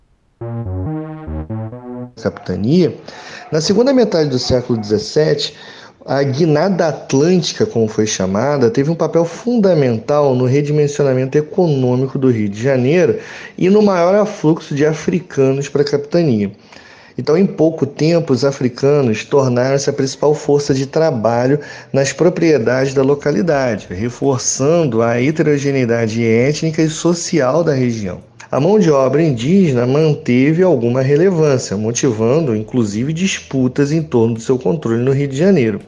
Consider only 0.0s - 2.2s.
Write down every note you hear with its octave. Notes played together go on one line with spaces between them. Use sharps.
A#2
F#2
D#3
D#2
A2
B2